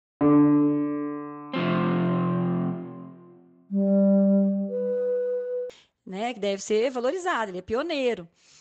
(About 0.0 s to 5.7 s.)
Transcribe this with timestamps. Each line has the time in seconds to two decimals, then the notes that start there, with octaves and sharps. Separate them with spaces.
0.21 D3
1.54 C3 F3 C4
3.70 G3
4.69 B4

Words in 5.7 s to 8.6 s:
né, que deve ser valorizada. Ele é pioneiro.